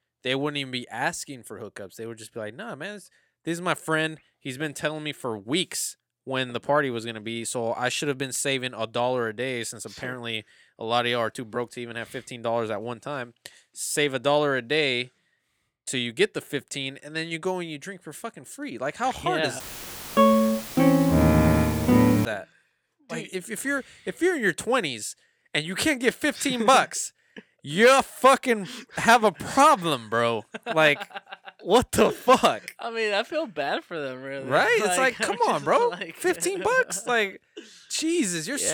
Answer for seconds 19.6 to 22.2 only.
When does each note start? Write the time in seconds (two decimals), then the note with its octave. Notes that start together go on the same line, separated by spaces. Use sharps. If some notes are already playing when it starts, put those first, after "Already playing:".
20.17 A3 C#5
20.77 E3 C4 C#4
21.10 D#2 A2
21.88 A2 F#3 B3 D4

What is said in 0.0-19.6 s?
they wouldn't even be asking for hookups. They would just be like, "Nah, man, this, this is my friend. He's been telling me for weeks when the party was gonna be, so I should have been saving a dollar a day since apparently a lot of y'all are too broke to even have fifteen dollars at one time. Save a dollar a day." till you get the 15 and then you go and you drink for fucking free like how hard is Yeah.